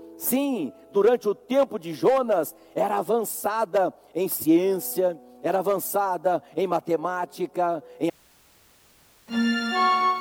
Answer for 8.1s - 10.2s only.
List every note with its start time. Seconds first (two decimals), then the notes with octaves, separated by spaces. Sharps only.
9.31 A#3 F6 A6
9.71 F#4 C#6